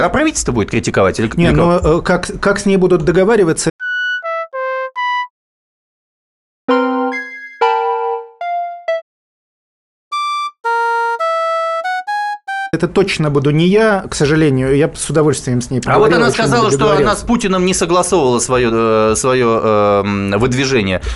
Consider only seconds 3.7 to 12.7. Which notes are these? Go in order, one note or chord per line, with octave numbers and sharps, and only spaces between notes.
F#6
E5
C5
B5
C4 B4 G5 A#5 C6 F6
G#6 C7
A#4 G5 A5 B5
F5
E5
D6
A#4
E5
F#5
G#5
G5